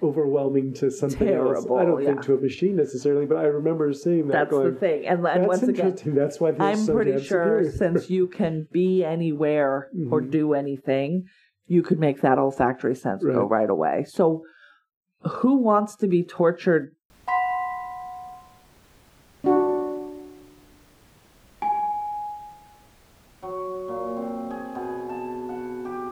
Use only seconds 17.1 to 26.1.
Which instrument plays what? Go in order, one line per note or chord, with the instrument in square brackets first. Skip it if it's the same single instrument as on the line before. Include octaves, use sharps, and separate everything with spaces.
[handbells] F#5 B5 C6 B6
[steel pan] D4 F#4
[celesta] G#5
[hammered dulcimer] F#3
A#2
C4
G#4
B2
A5
F#5
G4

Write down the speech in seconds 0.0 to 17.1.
Overwhelming to something else. I don't yeah. think to a machine necessarily, but I remember seeing that That's going, the thing. And, and once again. That's why I'm so pretty sure superior. since you can be anywhere or Mhm. do anything, you could make that olfactory sense go Right. right away. So, who wants to be tortured